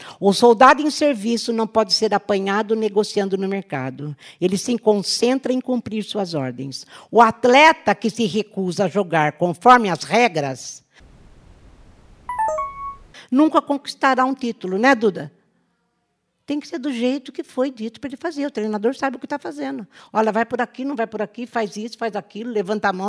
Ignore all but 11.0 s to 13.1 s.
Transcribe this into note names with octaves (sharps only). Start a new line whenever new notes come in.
B5
A5
D#5
C#6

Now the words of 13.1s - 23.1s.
nunca conquistará um título, né, Duda? Tem que ser do jeito que foi dito para ele fazer. O treinador sabe o que está fazendo. Olha, vai por aqui, não vai por aqui, faz isso, faz aquilo, levanta a mão,